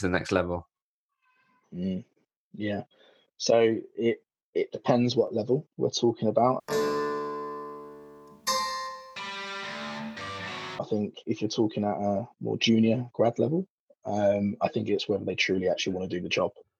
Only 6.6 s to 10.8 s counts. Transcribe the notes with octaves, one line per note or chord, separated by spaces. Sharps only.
D2 D3 D4
C5 A5 A#5 C6 D6
G3 B5
D2
G2 D5
C3 F#3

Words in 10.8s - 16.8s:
I think if you're talking at a more junior grad level um, i think it's whether they truly actually want to do the job.